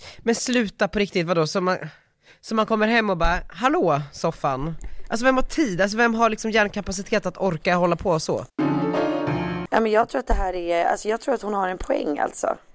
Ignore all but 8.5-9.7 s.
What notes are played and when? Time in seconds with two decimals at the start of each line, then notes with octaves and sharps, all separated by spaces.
8.59 D3 F3 C#4 D#4
8.82 A4
8.93 D4 D#4 F4 C#5 D#5 A#5
9.27 D2 F3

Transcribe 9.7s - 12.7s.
Ja men jag tror att det här är, alltså jag tror att hon har en poäng alltså.